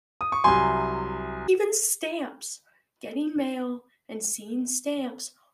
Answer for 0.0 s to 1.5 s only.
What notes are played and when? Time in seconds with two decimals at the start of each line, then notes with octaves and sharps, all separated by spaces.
0.21 D#6
0.32 C#6
0.44 C2 C3 F#3 G#5 C6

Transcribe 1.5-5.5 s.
even stamps. Getting mail and seeing stamps